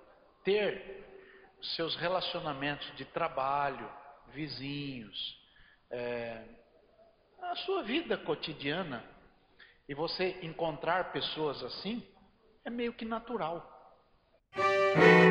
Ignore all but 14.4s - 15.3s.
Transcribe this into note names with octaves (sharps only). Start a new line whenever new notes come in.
G4 D5
D#3 F3 F#4 A4 B4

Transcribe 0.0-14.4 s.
ter seus relacionamentos de trabalho, vizinhos, é, a sua vida cotidiana, e você encontrar pessoas assim, é meio que natural.